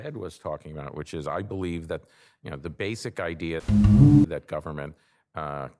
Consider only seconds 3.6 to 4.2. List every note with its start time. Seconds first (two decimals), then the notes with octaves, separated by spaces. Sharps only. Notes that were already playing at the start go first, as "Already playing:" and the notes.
3.68 G#2
3.84 G#2
3.99 D3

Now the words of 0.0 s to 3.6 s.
Ed was talking about, which is I believe that you know the basic idea